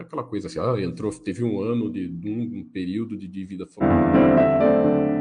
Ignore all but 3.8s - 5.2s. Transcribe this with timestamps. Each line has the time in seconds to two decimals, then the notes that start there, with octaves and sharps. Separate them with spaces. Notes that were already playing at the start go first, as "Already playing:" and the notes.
Already playing: E2 D3 G3 C4 E4 F5
3.90 E2
4.13 D3 G3 C4 E4
4.37 D3 E5
4.60 A3 C4 D5
4.84 D3